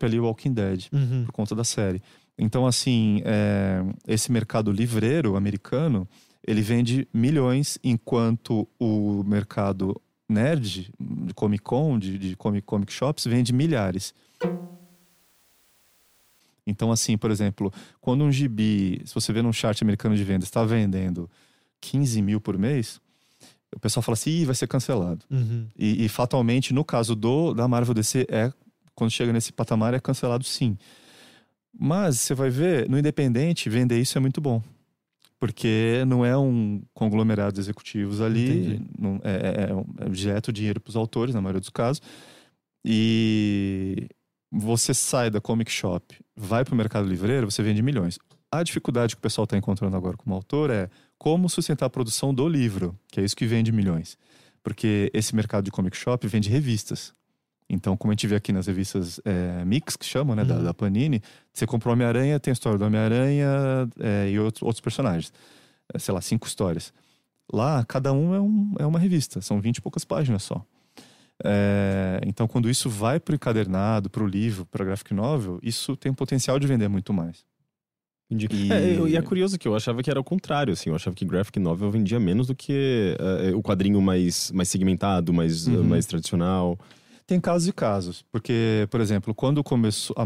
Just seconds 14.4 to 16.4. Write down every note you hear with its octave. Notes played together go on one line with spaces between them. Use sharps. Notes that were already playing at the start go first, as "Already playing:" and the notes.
F3 F#3 A#4 B4 F#6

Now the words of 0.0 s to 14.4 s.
ali é o Walking Dead, uhum. por conta da série. Então, assim, é, esse mercado livreiro americano, ele vende milhões, enquanto o mercado nerd, de Comic Con, de, de comic, comic shops, vende milhares.